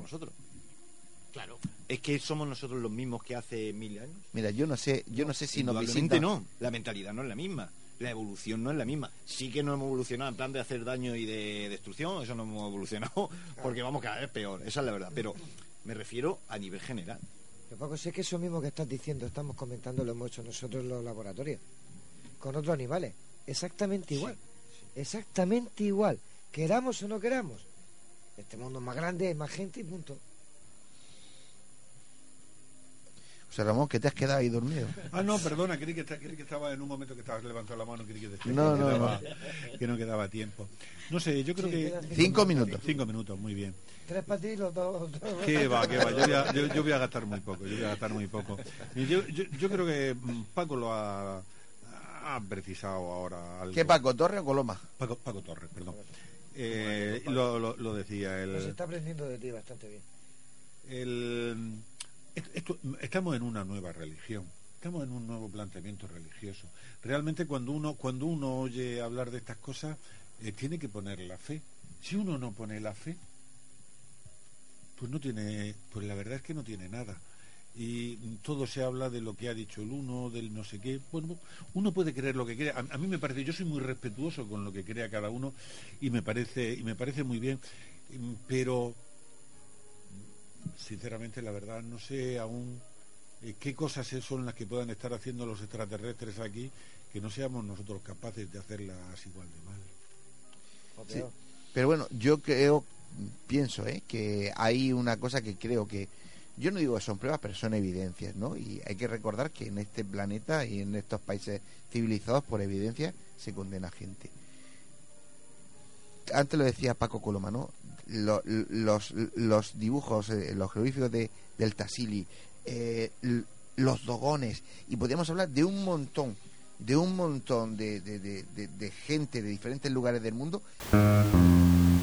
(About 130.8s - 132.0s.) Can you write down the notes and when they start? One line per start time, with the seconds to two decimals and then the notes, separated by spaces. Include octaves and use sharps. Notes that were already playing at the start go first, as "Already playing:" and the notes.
130.93 G#2
131.34 F2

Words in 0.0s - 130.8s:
que nosotros. Claro. Es que somos nosotros los mismos que hace mil años. Mira, yo no sé, yo no sé si nos visitan. no. La mentalidad no es la misma. La evolución no es la misma. Sí que no hemos evolucionado en plan de hacer daño y de destrucción, eso no hemos evolucionado porque vamos cada vez peor, esa es la verdad. Pero me refiero a nivel general. Pero Paco, sé que eso mismo que estás diciendo, estamos comentando, lo hemos hecho nosotros en los laboratorios, con otros animales. Exactamente igual. Exactamente igual. Queramos o no queramos. Este mundo es más grande, hay más gente y punto. José Ramón, que te has quedado ahí dormido. Ah, no, perdona, creí que, esta- creí que estaba en un momento que estabas levantando la mano, creí que No, que, no, quedaba, que no quedaba tiempo. No sé, yo creo Sí, que... cinco Cinco minutos. Cinco minutos, muy bien. Tres para ti, los dos. dos- ¿Qué va, qué va? Yo voy, a, yo- yo voy a gastar muy poco, yo voy a gastar muy poco. Y yo, yo, yo creo que mm, Paco lo ha, ha precisado ahora algo. ¿Qué Paco, Torre o Coloma? Paco, Paco Torres, perdón. Eh, lo, lo- lo decía Pues se está aprendiendo de ti bastante bien. el- esto- estamos en una nueva religión estamos en un nuevo planteamiento religioso realmente cuando uno cuando uno oye hablar de estas cosas eh, tiene que poner la fe si uno no pone la fe pues no tiene pues la verdad es que no tiene nada y todo se habla de lo que ha dicho el uno, del no sé qué. Bueno, uno puede creer lo que crea. A, a mí me parece, yo soy muy respetuoso con lo que crea cada uno y me parece y me parece muy bien, Mm, pero sinceramente la verdad no sé aún eh, qué cosas son las que puedan estar haciendo los extraterrestres aquí que no seamos nosotros capaces de hacerlas igual de mal. Sí. Pero bueno, yo creo, pienso, ¿eh? que hay una cosa que creo que, yo no digo que son pruebas, pero son evidencias, ¿no? Y hay que recordar que en este planeta y en estos países civilizados, por evidencia, se condena gente. Antes lo decía Paco Coloma, ¿no? Lo- los, dibujos, eh, los jeroglíficos de, del Tassili, eh, los dogones, y podríamos hablar de un montón, de un montón de gente de diferentes lugares del mundo